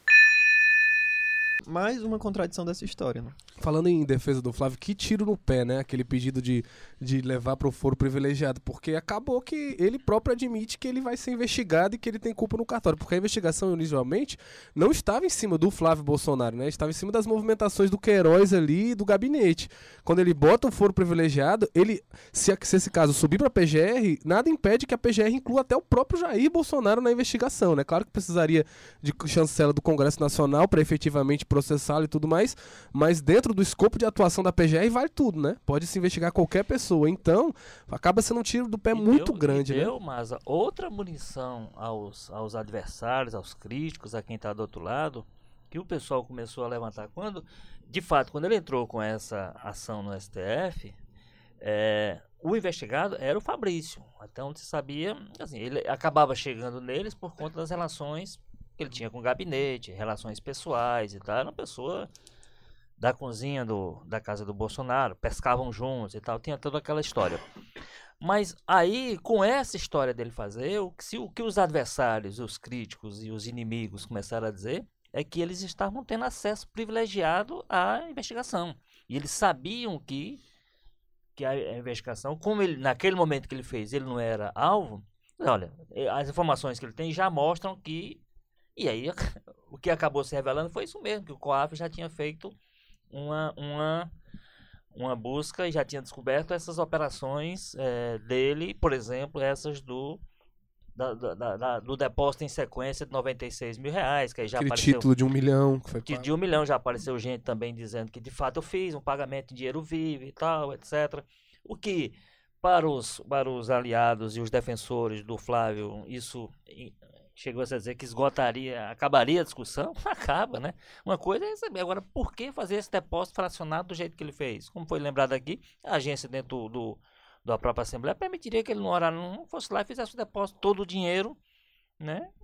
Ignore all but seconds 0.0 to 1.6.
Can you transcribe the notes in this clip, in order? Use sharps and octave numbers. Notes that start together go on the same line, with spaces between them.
A6 D#7